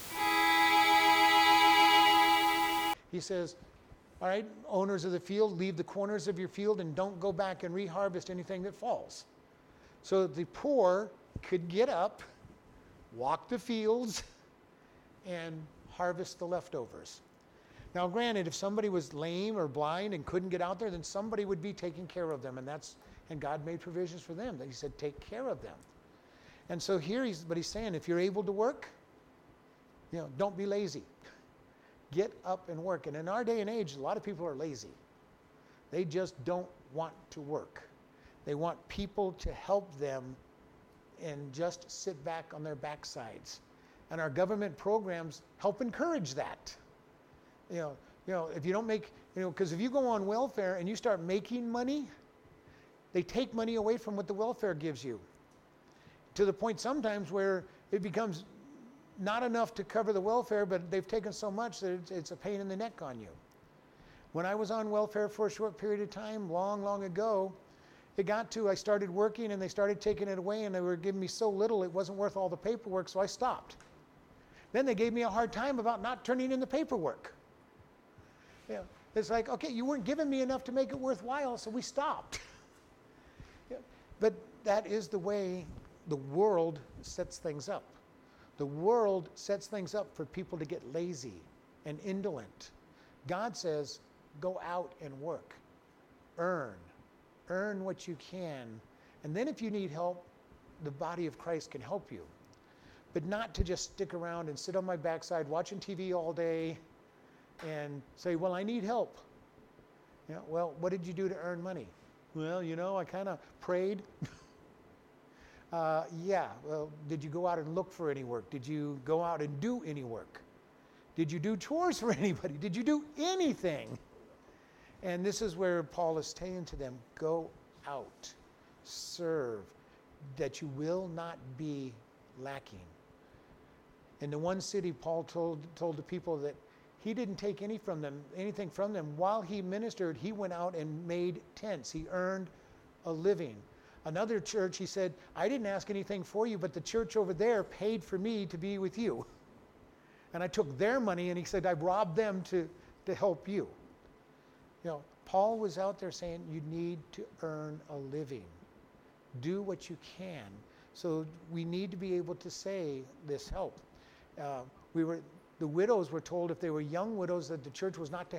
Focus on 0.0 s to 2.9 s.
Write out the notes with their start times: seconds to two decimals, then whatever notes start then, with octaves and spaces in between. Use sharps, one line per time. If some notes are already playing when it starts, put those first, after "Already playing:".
0.14 E4 G#4